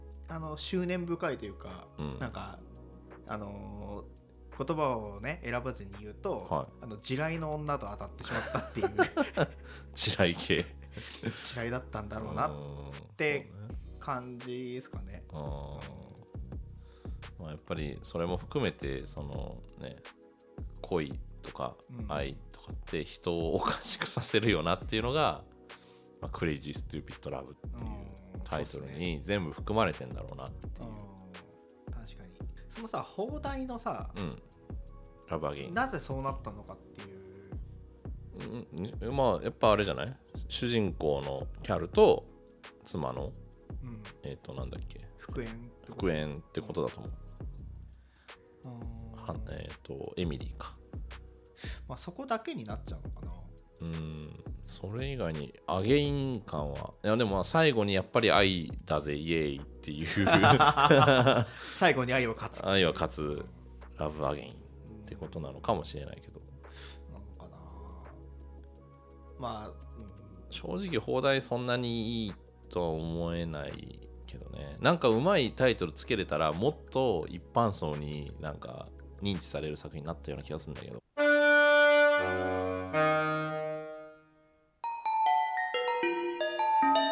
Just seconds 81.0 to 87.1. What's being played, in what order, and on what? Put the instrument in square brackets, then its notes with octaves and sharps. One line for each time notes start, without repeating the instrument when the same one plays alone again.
[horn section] D4
F#2
D#3
[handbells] A#5
A5
F#5
A#6
B4
A#5
F4
D#5
A5
C#4
E5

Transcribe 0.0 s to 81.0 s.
あの執念深いというか、うん。なんかあのー言葉をね選ばずに言うと、はい。あの地雷の女と当たってしまったっていう。地雷系。地雷だったんだろうなて感じですかね。まあ、やっぱりそれも含めてそのね恋とかうん。愛とかって人をおかしくさせるよなっていうのが「まあ、 Crazy Stupid Love」っていううんタイトルに全部含まれてんだろうなっていう そのさ邦題のさ、うん。ラブアゲイン。なぜそうなったのかっていう。うんうん。まあやっぱあれじゃない？主人公のキャルと妻のうん。えっ、となんだっけ？復縁復縁ってことだと思う、うんはえっ、とエミリーか。まあ、そこだけになっちゃうのかなううん。それ以外にアゲイン感は。いやでもまあ最後にやっぱり愛だぜイエーイっていう。最後に愛を勝つ。な愛は勝つラブアゲインってことなのかもしれないけど。のかな。まあ、うん。正直放題そんなにいいとは思えないけどね。なんかうまいタイトルつけれたらもっと一般層になんか認知される作品になったような気がするんだけど。